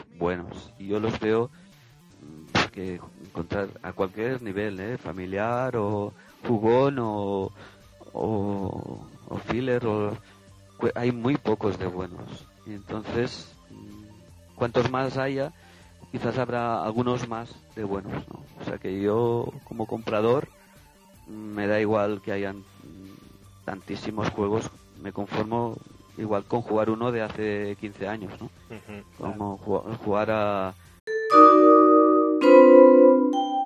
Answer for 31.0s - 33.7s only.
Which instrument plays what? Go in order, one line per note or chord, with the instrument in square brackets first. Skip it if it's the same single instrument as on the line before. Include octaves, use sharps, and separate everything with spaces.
[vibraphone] A4
D#4 F#4 A#4 D5 D6 D#6
C4 D4 F4 B4 C5 B5
G5